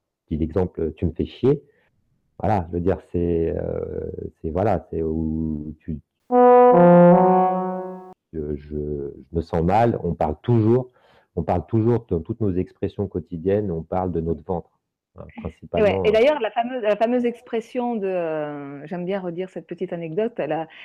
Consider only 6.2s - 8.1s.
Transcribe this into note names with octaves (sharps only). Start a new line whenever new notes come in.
B3
F3
F#3